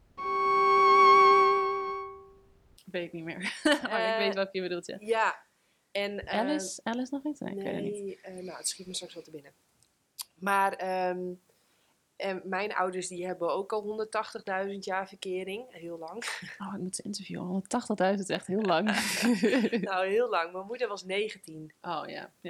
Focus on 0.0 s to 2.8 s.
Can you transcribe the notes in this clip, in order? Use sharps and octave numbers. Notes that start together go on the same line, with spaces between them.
G4 C#6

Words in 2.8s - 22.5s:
weet ik niet meer. maar ik Eh, weet welke je bedoelt, ja. Ja. En, eh, Alice, Alice nog iets? Nee, ik weet het niet. Nee, eh, nou, het schiet me straks wel te binnen. Maar ehm, en mijn ouders die hebben ook al 180.000 jaar verkering. Heel lang. Oh, ik moet ze interviewen. 180.000 is echt heel lang. nou, heel lang. Mijn moeder was 19. oh ja, ja.